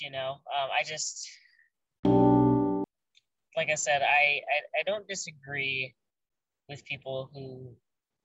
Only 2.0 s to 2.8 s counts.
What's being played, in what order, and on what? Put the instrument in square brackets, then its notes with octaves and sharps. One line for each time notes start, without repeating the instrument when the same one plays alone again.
[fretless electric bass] B1 [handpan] D4 G4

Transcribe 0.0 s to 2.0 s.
You know, um, I just